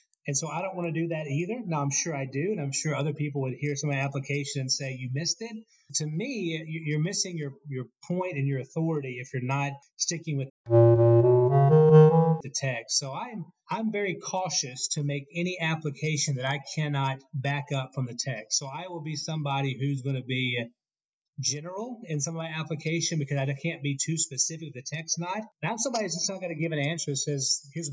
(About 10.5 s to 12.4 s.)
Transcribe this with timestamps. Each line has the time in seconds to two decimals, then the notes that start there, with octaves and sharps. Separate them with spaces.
10.69 A#2
10.96 A#2
11.22 B2
11.50 C#3
11.70 D#3
11.90 D#3
12.10 E3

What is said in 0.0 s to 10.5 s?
And so I don't want to do that either. Now, I'm sure I do, and I'm sure other people would hear some of my application and say, you missed it. To me, you're missing your, your point and your authority if you're not sticking with